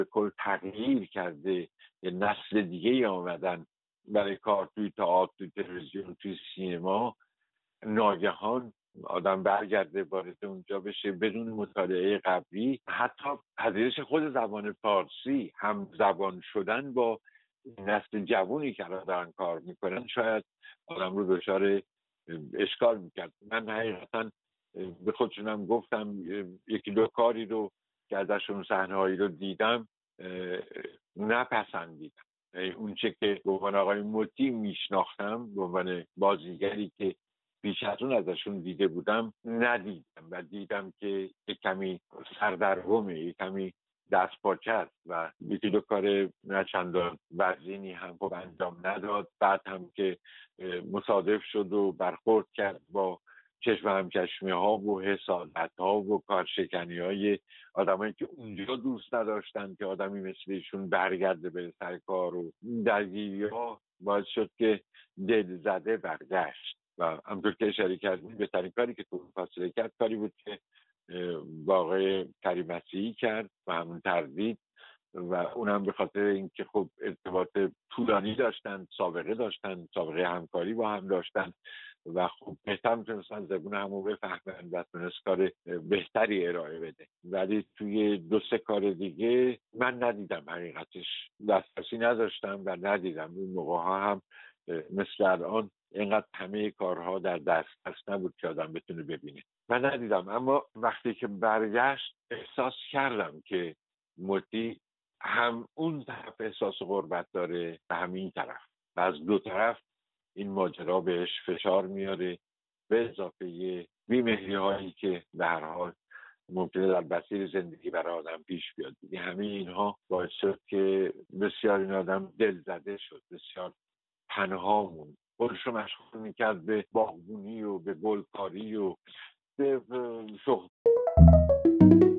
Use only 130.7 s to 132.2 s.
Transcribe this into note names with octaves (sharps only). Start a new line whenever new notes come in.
A#4
B4
E5
D#2 C#3 E3 G#3 B3 E5
E5
D#5
C#5
E4
G#2 F#3 B3 D#4
E4
F#4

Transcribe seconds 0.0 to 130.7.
کل تغییر کرده یه نسل دیگه آمدن برای کار توی تئاتر توی تلویزیون توی سینما. ناگهان آدم برگرده وارد اونجا بشه بدون مطالعه قبلی. حتی پذیرش خود زبان فارسی هم زبان شدن با نسل جوونی که الان دارن کار می‌کنن شاید آدم رو دچار اشکال می‌کرد. من حقیقتا به خودشونم گفتم یکی دو کاری رو که ازشون صحنه هایی رو دیدم نپسندیدم. اون چه که به عنوان آقای موتی میشناختم به عنوان بازیگری که بیش از اون ازشون دیده بودم ندیدم و دیدم که یک کمی سردرگمه یک کمی دست پاچه است و یکی دو کار نچندان وزینی هم خوب انجام نداد. بعد هم که مصادف شد و برخورد کرد با چشم همچشمی ها و حسادت ها و کارشکنی های آدمایی که اونجا دوست نداشتن که آدمی مثل ایشون برگرده به سر کار و درگیری ها باعث شد که دل زده برگشت. و همطور که اشاره کردیم بهترین کاری که تو فاصله کرد کاری بود که واقع کریمسی کرد و همون تردید و اونم به خاطر اینکه خب ارتباط طولانی داشتن سابقه داشتن سابقه همکاری با هم داشتن و خب بهتر می‌تونستن زبون همون بفهمن و تونست کار بهتری ارائه بده. ولی توی دو سه کار دیگه من ندیدم حقیقتش. دسترسی نداشتم و ندیدم. اون موقع ها هم مثل الان اینقدر همه کارها در دسترس نبود که آدم بتونه ببینه. من ندیدم اما وقتی که برگشت احساس کردم که مدی هم اون طرف احساس غربت داره و هم این طرف. و از دو طرف این ماجرا بهش فشار میاره به اضافه بیمهری هایی که به هر حال ممکنه در بسیر زندگی برای آدم پیش بیاد. دیگه همه اینها باعث شد که بسیار این آدم دل زده شد بسیار تنها موند. خودش رو مشغول می‌کرد به باغبونی و به گلکاری و به شخ